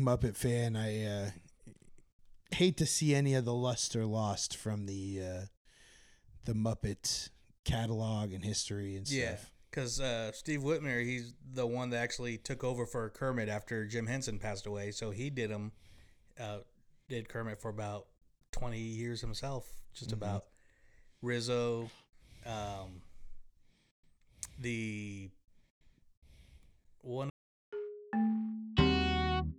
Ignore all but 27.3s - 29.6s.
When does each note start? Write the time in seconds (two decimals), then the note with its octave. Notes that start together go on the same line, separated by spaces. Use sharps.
27.73 G#4
28.13 A3
28.78 D#2 D#3 G3 C4 F#4 G4 C6